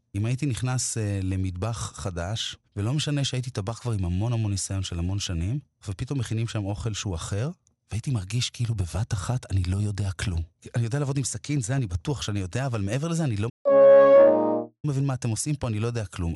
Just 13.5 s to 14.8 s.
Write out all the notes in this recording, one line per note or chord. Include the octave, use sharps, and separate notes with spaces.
C#3 G#3 C#4 C#5
A#2 G#3 D#4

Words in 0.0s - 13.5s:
אם הייתי נכנס אה, למטבח חדש, ולא משנה שהייתי טבח כבר עם המון המון ניסיון של המון שנים, ופתאום מכינים שם אוכל שהוא אחר, והייתי מרגיש כאילו בבת אחת אני לא יודע כלום. אני יודע לעבוד עם סכין, זה אני בטוח שאני יודע, אבל מעבר לזה אני לא